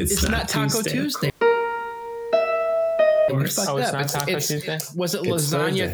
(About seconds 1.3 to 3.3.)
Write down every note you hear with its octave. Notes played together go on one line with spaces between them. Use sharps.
A#4
E5
D#5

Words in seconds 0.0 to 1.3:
It's It's, not not Taco Tuesday, Tuesday.